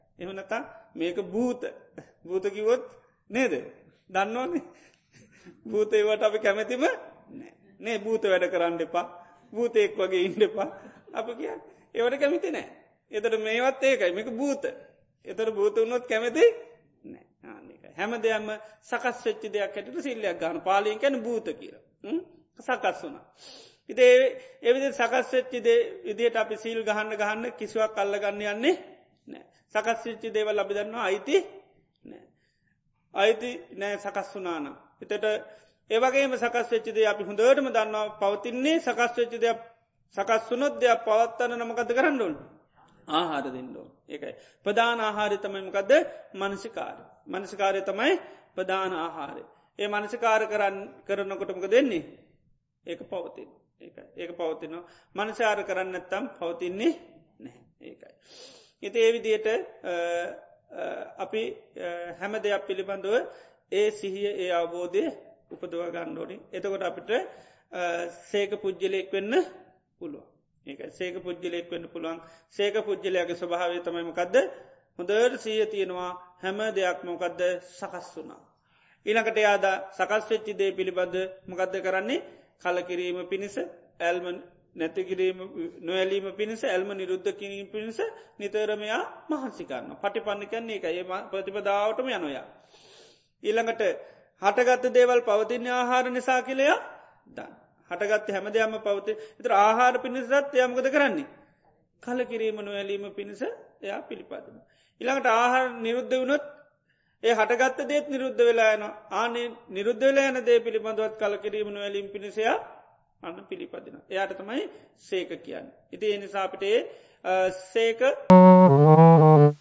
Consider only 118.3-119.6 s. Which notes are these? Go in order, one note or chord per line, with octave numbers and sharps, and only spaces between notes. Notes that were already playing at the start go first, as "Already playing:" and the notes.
Already playing: F#3
C#3
D3
D#3
E3
D3
D#3
D3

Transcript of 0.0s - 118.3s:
එහනතා මේක භූත. භූතකිවොත් නේද? දන්නවන්නේ භූතේවට අපි කැමැතිම නේ. භූත වැඩ කරන්න එපා. භූතයෙක් වගේ ඉන්ඩ එපා. අප කිය ඒවට කැමිති නෑ. එතට මේවත් ඒකයි. මේක භූත. එතර භූත වුණොත් කැමති හැම දෙයක්ම සකස් වෙච්චි දෙයක් ඇයට සිල්ලයක් ගන්න. පාලියෙන් කැන භූත කියර සකස් වුනා. ඉතේ එවිදි සකස් වෙච්චිදේ විදියට අපි සිල් ගහන්න ගහන්න කිසිවක් කල්ල ගන්න යන්නේ නෑ. සකස් වෙච්චි දේවල් ලබිදන්නවා අයිති නෑ. අයිති නෑ සකස් වනාන. එතට ඒවගේම සකස් වෙච්චිදේ අපි හොඳටම දන්නවා. පවතින්නේ සකස් වෙච්චි දෙයක් සකස් වුනොත් දෙයක් පවත්වන්න නමකත කරන්නඩුන් ආහාර දෙන්නෝ ඒකයි. ප්‍රධාන ආහාරය තමයිමකක්ද මනසිකාර. මනසිකාරය. තමයි ප්‍රධාන ආහාරය. ඒ මනසිකාර කරන්න කරනකොටමක දෙන්නේ ඒක පවතින්. ඒක ඒක පවතිනවා. මනසාර කරන්න ඇත්තම් පවතින්නේ නැහැ. ඒකයි. එති ඒ විදියට අපි හැම දෙයක් පිළිබඳව ඒ සිහිය ඒ අවබෝධය උපදව ගණ්ඩෝනි එතකොට අපිට සේක පුද්ජලයෙක් වෙන්න පුළුව ඒක සේක පුද්ජලයෙක් වෙන්න පුළුවන්. සේක පුද්ජලයාගේ ස්වභාවය තමයිමකක්ද හොඳර සීය තියෙනවා. හැම දෙයක් මොකක්ද සකස් වුනා. ඊනකට යාද සකස් වෙච්චි දේ පිළිබඳ මොකක්ද කරන්නේ? කලකිරීම පිණිස ඇල්මන් නැතිකිරීම නොවැලීම පිණිස ඇල්ම නිරුද්ධ කිරීම පිණිස නිතරමයා මහන්සිකරන්න පටි පන්නිකන්නේ එක ඒ ප්‍රතිපදාවටම යනොයා. ඊළඟට හටගත්ත දේවල් පවතින ආහාර නිසා කියලයා දන්න. හටගත්ත හැම දෙයක්ම පවති එතර ආහාර පිණිසත් යමකද කරන්නේ. කලකිරීම නොවැලීම පිණිස එයා පිළිපදන. ඉළඟට ආහාර නිරුද්ධ වුණොත් ඒ හටගත්ත දේත් නිරුද්ධ වෙලා යන ආනේ නිරුද්ධ වෙලා යන දේ පිළිබඳවත් කලකිරීම නොවැලීම පිණිසයා අන්න පිළිපදින. එයාට තමයි සේක කියන්න. ඉති එනිසාපිට සේක